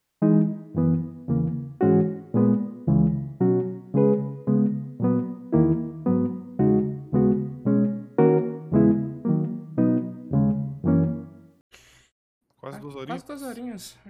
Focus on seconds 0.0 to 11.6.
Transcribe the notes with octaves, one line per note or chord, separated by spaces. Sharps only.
E3 G#3 D#4
F#2 E3 B3
E2 C#3 E3 A#3
G#2 E3 G#3 C#4 F#4
A#2 G#3 B3
C#2 C#3 E3 G#3
B2 F#3 C#4 F#4
C#3 G#3 C#4 G#4 B4
C#3 G#3 B3
A#2 F#3 B3
E2 D#3 A#3 E4
G#2 F#3 B3
E2 C#3 G#3 D#4 F#4
D#2 C#3 G#3 B3 F#4
B2 G#3 C#4
D#3 A#3 C#4 F#4 A#4
E2 C#3 G#3 B3 E4
D#3 F#3 A#3
B2 F#3 B3 D#4
D#2 C#3 G#3
F#2 E3 A#3 C#4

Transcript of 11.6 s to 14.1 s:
Quase Ah, duas horinhas. Quase duas horinhas.